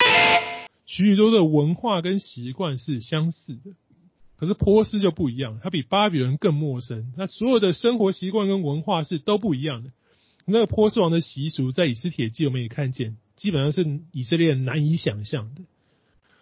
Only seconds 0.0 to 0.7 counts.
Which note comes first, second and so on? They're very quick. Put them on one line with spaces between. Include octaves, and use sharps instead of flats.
B4 A4 A5 F5